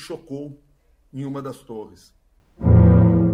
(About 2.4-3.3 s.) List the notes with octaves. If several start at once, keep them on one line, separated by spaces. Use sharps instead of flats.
E2 A2 F3